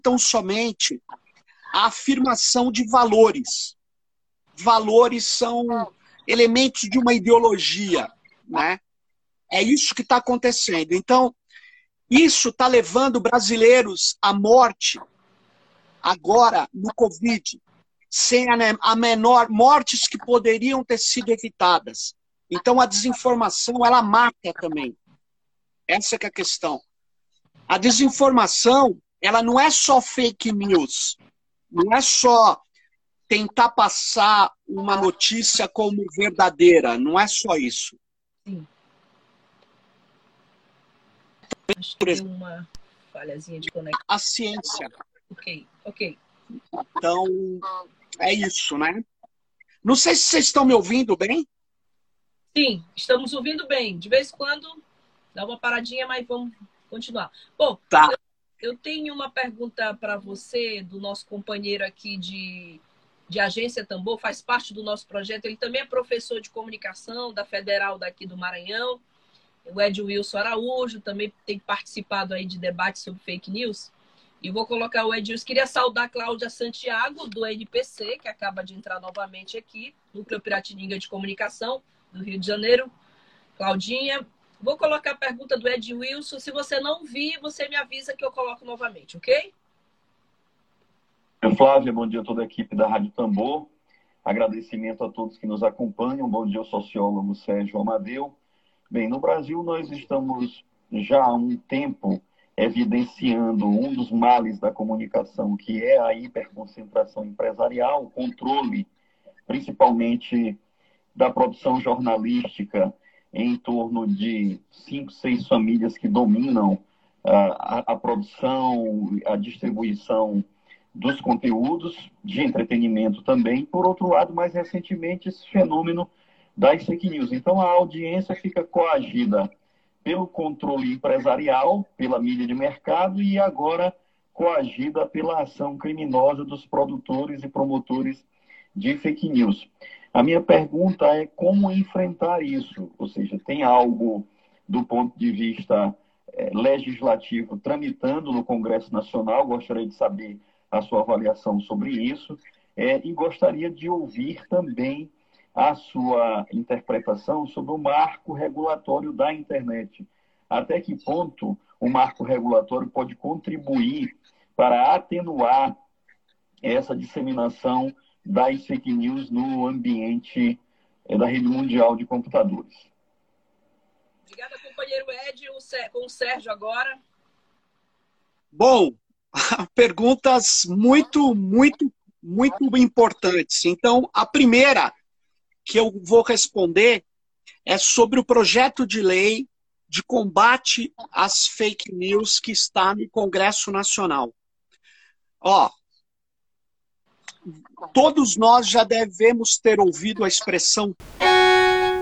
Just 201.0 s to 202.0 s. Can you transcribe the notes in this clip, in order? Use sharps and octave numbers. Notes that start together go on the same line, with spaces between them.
F#4 G#5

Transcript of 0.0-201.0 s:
tão somente a afirmação de valores. Valores são elementos de uma ideologia, né? É isso que está acontecendo. Então, isso está levando brasileiros à morte agora no Covid, sem a menor mortes que poderiam ter sido evitadas. Então a desinformação ela mata também. Essa é a questão. A desinformação ela não é só fake news, não é só tentar passar uma notícia como verdadeira, não é só isso. Sim. Acho que tem uma falhazinha de conexão. A ciência. Ok, ok. Então, é isso, né? Não sei se vocês estão me ouvindo bem. Sim, estamos ouvindo bem. De vez em quando dá uma paradinha, mas vamos continuar. Bom, tá. eu, eu tenho uma pergunta para você, do nosso companheiro aqui de, de Agência Tambor, faz parte do nosso projeto. Ele também é professor de comunicação da Federal daqui do Maranhão. O Ed Wilson Araújo também tem participado aí de debates sobre fake news. E vou colocar o Ed Wilson. Queria saudar a Cláudia Santiago, do NPC, que acaba de entrar novamente aqui, Núcleo Piratininga de Comunicação do Rio de Janeiro. Claudinha, vou colocar a pergunta do Ed Wilson. Se você não vir, você me avisa que eu coloco novamente, ok? Flávia, bom dia a toda a equipe da Rádio Tambor. Agradecimento a todos que nos acompanham. Bom dia ao sociólogo Sérgio Amadeu. Bem, no Brasil nós estamos já há um tempo evidenciando um dos males da comunicação, que é a hiperconcentração empresarial, o controle, principalmente da produção jornalística em torno de cinco, seis famílias que dominam a, a produção, a distribuição dos conteúdos de entretenimento também. Por outro lado, mais recentemente, esse fenômeno das fake news. Então, a audiência fica coagida pelo controle empresarial, pela mídia de mercado e agora coagida pela ação criminosa dos produtores e promotores de fake news. A minha pergunta é como enfrentar isso? Ou seja, tem algo do ponto de vista é, legislativo tramitando no Congresso Nacional? Gostaria de saber a sua avaliação sobre isso. É, e gostaria de ouvir também a sua interpretação sobre o marco regulatório da internet. Até que ponto o marco regulatório pode contribuir para atenuar essa disseminação das fake news no ambiente é, da rede mundial de computadores. Obrigada, companheiro Ed, com o Sérgio agora. Bom, perguntas muito, muito, muito importantes. Então, a primeira que eu vou responder é sobre o projeto de lei de combate às fake news que está no Congresso Nacional. Ó, todos nós já devemos ter ouvido a expressão